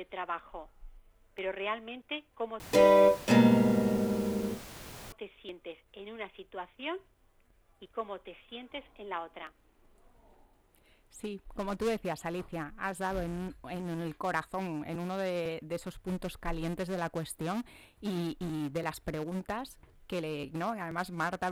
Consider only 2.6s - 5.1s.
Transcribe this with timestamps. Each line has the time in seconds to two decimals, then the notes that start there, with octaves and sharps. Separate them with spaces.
2.73 G3 D#4 B4
3.28 G#2 B2 G3 A#3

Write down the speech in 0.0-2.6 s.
de trabajo, pero realmente cómo